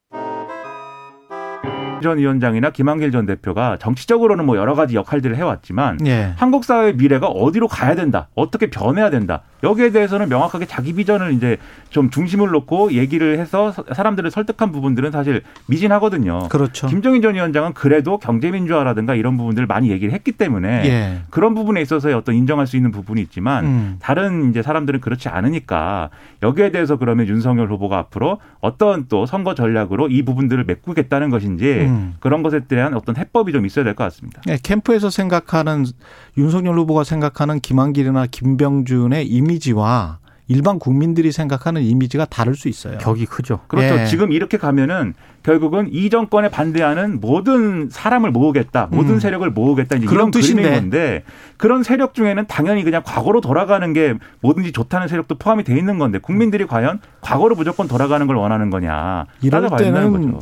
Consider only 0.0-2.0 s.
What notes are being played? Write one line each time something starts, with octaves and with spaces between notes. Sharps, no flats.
A2 C3 D#4
E4 C5
C#3 D#6
F3 E4 G4
G#2 C#3 F3 G3 G4 B5